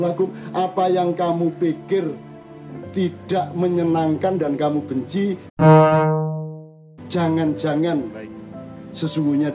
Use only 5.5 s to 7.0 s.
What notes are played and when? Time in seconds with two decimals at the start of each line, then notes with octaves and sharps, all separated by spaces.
5.62 D#3